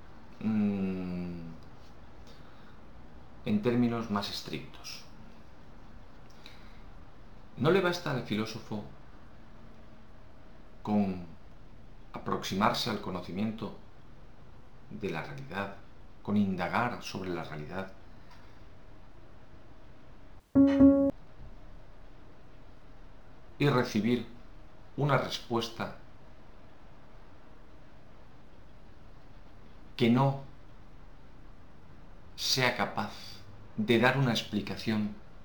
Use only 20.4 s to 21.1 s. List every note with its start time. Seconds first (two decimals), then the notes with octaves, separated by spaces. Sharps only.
20.55 C#4
20.80 C#4